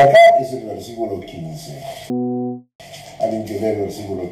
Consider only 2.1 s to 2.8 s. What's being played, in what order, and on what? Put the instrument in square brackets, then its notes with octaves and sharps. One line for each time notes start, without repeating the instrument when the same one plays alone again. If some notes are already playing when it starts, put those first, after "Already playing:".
Already playing: [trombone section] B2 B3